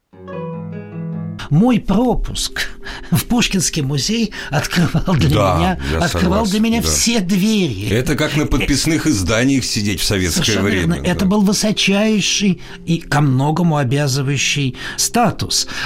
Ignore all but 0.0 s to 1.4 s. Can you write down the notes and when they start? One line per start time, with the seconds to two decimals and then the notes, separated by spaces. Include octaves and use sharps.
0.13 F#2
0.28 C#5
0.32 E3 B4
0.53 G#2
0.72 G#3
0.92 E3
1.12 G#2